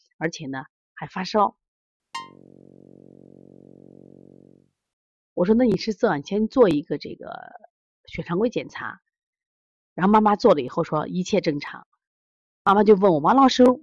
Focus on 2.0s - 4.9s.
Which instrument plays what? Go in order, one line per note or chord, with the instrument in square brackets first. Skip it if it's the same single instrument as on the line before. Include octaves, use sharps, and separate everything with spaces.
[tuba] F#1 [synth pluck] A#5 C6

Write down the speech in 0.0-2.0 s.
而且呢还发烧。